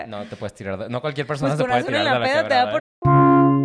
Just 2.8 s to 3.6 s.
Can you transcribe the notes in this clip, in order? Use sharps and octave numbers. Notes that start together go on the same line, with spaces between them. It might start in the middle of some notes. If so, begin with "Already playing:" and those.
C#3 F4